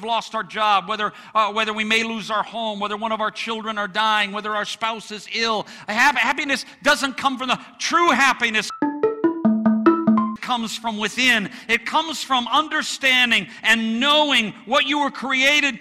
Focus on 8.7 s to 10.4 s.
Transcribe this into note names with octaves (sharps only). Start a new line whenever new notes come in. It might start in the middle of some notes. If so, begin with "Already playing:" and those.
Already playing: E6
D4
A4
E4
A3
A3
E4 E6
A3
C6